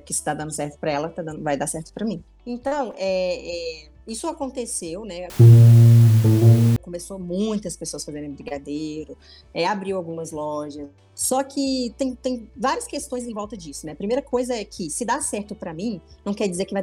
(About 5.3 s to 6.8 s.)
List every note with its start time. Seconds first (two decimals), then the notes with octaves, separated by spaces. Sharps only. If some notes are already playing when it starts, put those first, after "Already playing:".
5.39 A#2
6.07 A2
6.24 A2
6.41 A#2